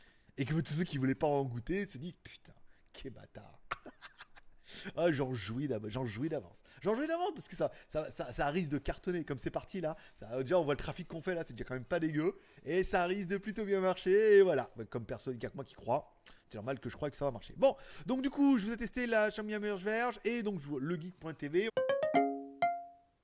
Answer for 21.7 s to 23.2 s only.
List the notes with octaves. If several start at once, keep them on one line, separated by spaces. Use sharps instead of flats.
C5
C#5
D#5
C#4 G#4 F5
F5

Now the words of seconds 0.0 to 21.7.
et que tous ceux qui voulaient pas en goûter se disent, putain, quel bâtard. Ah, j'en jouis d'avance. J'en jouis d'avance. Parce que ça, ça, risque de cartonner comme c'est parti là. Ça, déjà, on voit le trafic qu'on fait là, c'est déjà quand même pas dégueu. Et ça risque de plutôt bien marcher. Et voilà. Comme personne, il a que moi qui croit. C'est normal que je crois que ça va marcher. Bon, donc du coup, je vous ai testé la Champion Verge et donc le geek.tv.